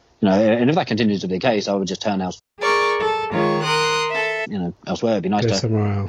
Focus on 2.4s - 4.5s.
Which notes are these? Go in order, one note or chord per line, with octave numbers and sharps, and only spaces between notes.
G#4 A#4 D5 C#6
A4
D#3 G#3 F4 C#5 C#6
A#4 C6 D#6 F#6
A4 E5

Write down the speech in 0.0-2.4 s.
you know, and if that continues to be the case, I would just turn else,